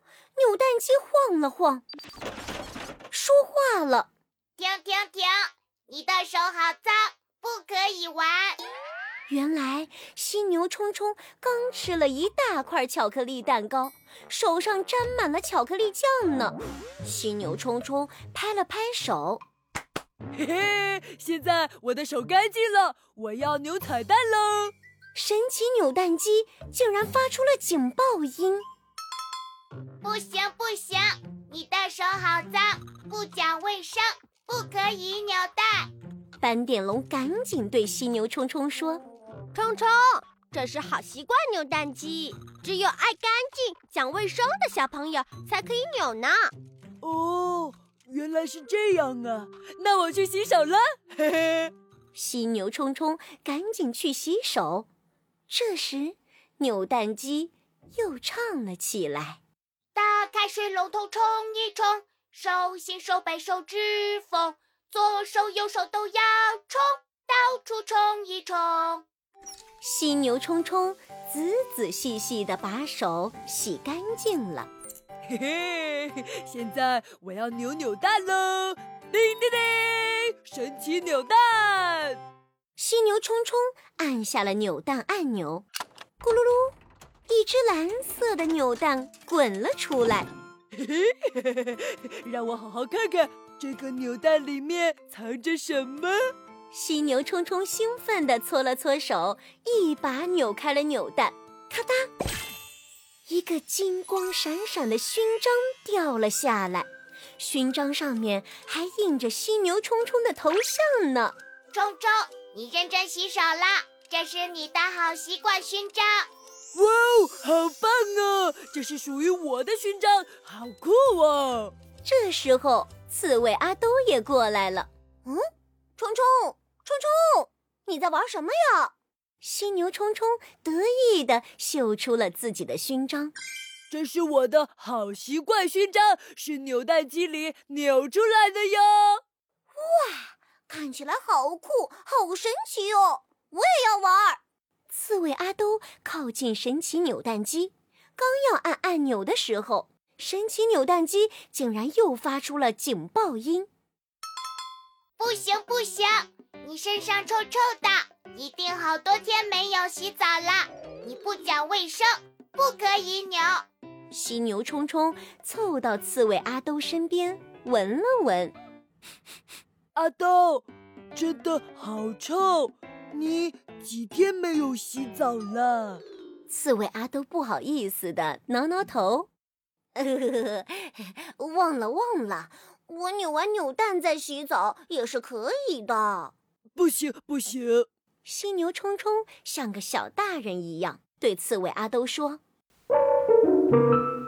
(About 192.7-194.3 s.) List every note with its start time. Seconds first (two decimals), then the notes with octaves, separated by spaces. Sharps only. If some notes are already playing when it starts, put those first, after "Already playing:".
192.90 B4 C#5 D5 A5
193.29 A4 A#4
193.43 D4 D#4 F4 F#4
193.71 C#3 B3 A#4 B4 D6
193.92 E6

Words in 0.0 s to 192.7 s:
扭蛋机晃了晃。说话了，停停停！你的手好脏，不可以玩。原来犀牛冲冲刚吃了一大块巧克力蛋糕，手上沾满了巧克力酱呢。犀牛冲冲拍了拍手，嘿嘿，现在我的手干净了，我要扭彩蛋喽！神奇扭蛋机竟然发出了警报音！不行不行，你的手好脏，不讲卫生，不可以扭蛋。斑点龙赶紧对犀牛冲冲说：“冲冲，这是好习惯扭蛋机，只有爱干净、讲卫生的小朋友才可以扭呢。”哦，原来是这样啊！那我去洗手了。嘿嘿，犀牛冲冲赶紧去洗手。这时，扭蛋机又唱了起来。打开水龙头冲一冲，手心、手背、手指缝，左手右手都要冲，到处冲一冲。犀牛冲冲仔仔细细地把手洗干净了。嘿嘿，现在我要扭扭蛋喽！叮叮叮，神奇扭蛋！犀牛冲冲按下了扭蛋按钮，咕噜噜。一只蓝色的扭蛋滚了出来，嘿嘿，让我好好看看这个扭蛋里面藏着什么。犀牛冲冲兴奋地搓了搓手，一把扭开了扭蛋，咔嗒，一个金光闪闪的勋章掉了下来，勋章上面还印着犀牛冲冲的头像呢。冲冲，你认真洗手啦，这是你的好习惯勋章。哇哦，好棒哦！这是属于我的勋章，好酷哦！这时候，刺猬阿兜也过来了。嗯，冲冲，冲冲，你在玩什么呀？犀牛冲冲得意地秀出了自己的勋章。这是我的好习惯勋章，是扭蛋机里扭出来的哟。哇，看起来好酷，好神奇哦！我也要玩。刺猬阿兜靠近神奇扭蛋机，刚要按按钮的时候，神奇扭蛋机竟然又发出了警报音。不行不行，你身上臭臭的，一定好多天没有洗澡了。你不讲卫生，不可以扭。犀牛冲冲凑到刺猬阿兜身边，闻了闻，阿兜，真的好臭。你几天没有洗澡了？刺猬阿兜不好意思的挠挠头，忘了忘了，我扭完扭蛋再洗澡也是可以的。不行不行！犀牛冲冲像个小大人一样对刺猬阿兜说